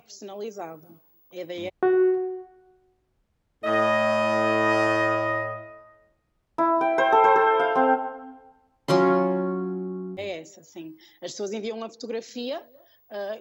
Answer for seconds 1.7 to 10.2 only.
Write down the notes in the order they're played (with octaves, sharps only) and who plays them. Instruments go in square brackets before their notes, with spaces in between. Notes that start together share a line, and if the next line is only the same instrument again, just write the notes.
[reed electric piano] F#4
[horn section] A2 D#5
[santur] E4
G5
C5
A4
C5
A4
F5
C4
[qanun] F#3 C#4 F4 C6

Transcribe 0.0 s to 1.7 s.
personalizado. A ideia